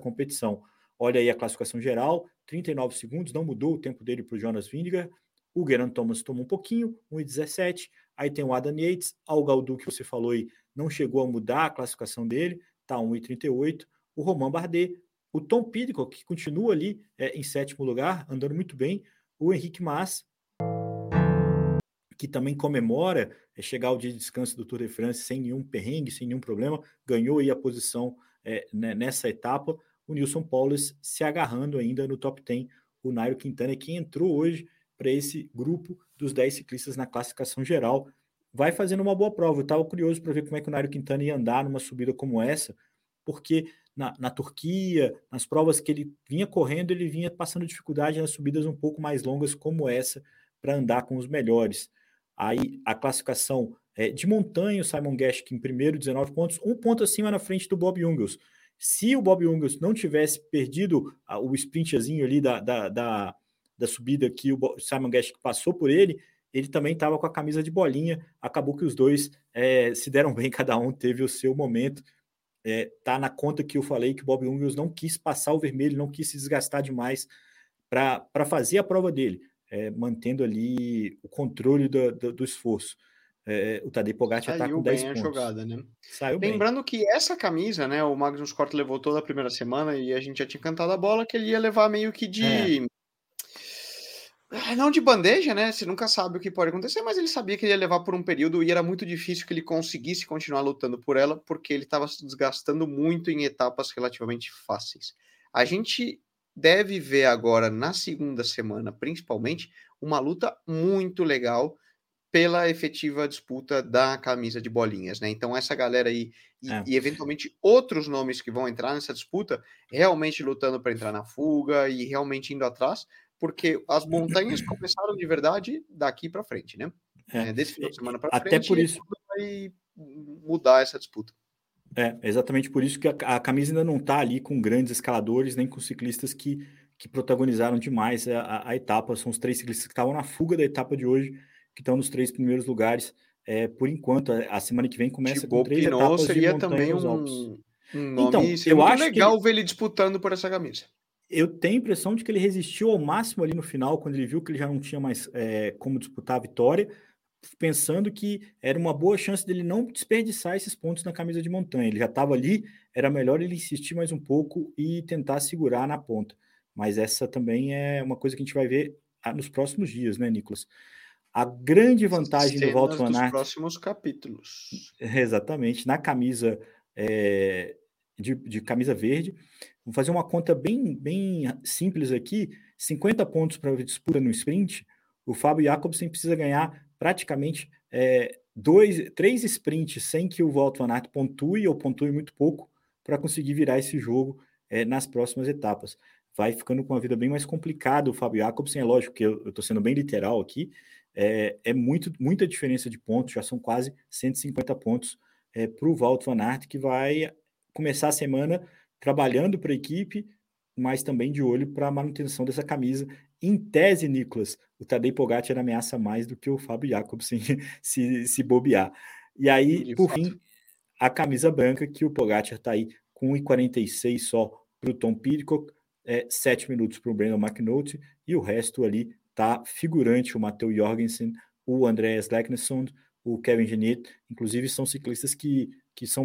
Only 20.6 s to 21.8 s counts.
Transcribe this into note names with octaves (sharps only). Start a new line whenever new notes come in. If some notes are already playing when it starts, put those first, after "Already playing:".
Already playing: A2 E3 D5 F5
E2 D3 F3 E5